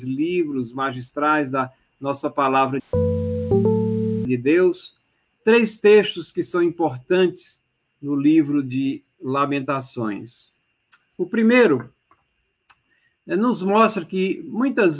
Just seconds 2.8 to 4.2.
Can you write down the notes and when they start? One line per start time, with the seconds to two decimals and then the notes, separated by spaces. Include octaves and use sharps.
2.93 F#2 E3 A3 B4
3.51 A2 F#3 A3 G4
3.65 A4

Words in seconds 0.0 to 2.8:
livros magistrais da nossa palavra